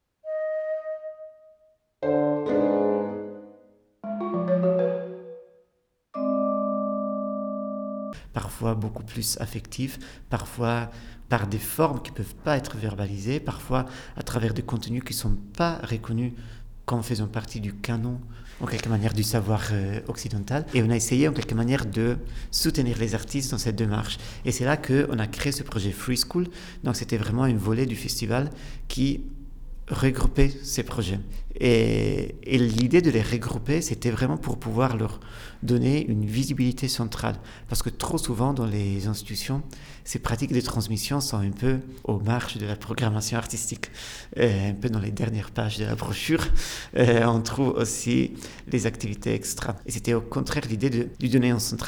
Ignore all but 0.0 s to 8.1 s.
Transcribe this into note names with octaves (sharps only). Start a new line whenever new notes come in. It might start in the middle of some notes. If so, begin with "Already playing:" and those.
D#5
D3 C5
G#2 G#3 B3 D4
G#3
F4
F3
C#5
F#4
B4
G#3 C4 D5 D#5 D6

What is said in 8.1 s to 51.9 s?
parfois beaucoup plus affectives, parfois par des formes qui ne peuvent pas être verbalisées, parfois à travers des contenus qui ne sont pas reconnus comme faisant partie du canon, en quelque manière, du savoir euh, occidental. Et on a essayé, en quelque manière, de soutenir les artistes dans cette démarche. Et c'est là qu'on a créé ce projet Free School. Donc c'était vraiment une volée du festival qui regrouper ces projets. Et, et l'idée de les regrouper, c'était vraiment pour pouvoir leur donner une visibilité centrale. Parce que trop souvent, dans les institutions, ces pratiques de transmission sont un peu aux marges de la programmation artistique. Euh, un peu dans les dernières pages de la brochure, euh, on trouve aussi les activités extra. Et c'était au contraire l'idée de lui donner une,